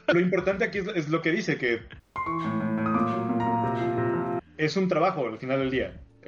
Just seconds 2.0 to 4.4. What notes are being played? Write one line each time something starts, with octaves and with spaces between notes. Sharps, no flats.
C6
E3 C#6
A2
A2
A2
D#6
A#2 D6
F#3
A#2
A#5
A#2
C3
F3
C3
F3